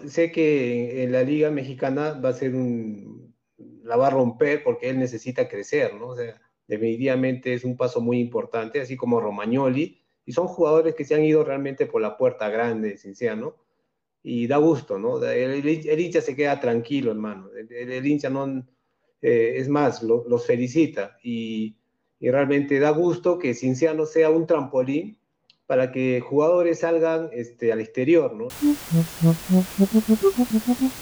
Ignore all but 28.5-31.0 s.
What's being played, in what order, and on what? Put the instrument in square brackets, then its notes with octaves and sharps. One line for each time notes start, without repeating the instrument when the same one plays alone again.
[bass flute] D4
E3
E3
F#3
G3
A3
A3
G4
B3
A3
B3
C4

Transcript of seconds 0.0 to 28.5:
Sé que en la Liga Mexicana va a ser un. la va a romper porque él necesita crecer, ¿no? O sea, definitivamente es un paso muy importante, así como Romagnoli y son jugadores que se han ido realmente por la puerta grande de Cinciano, y da gusto, ¿no? El, hincha se queda tranquilo, hermano, el, hincha no, eh, es más, los felicita, y, realmente da gusto que Cinciano sea un trampolín para que jugadores salgan este, al exterior, ¿no?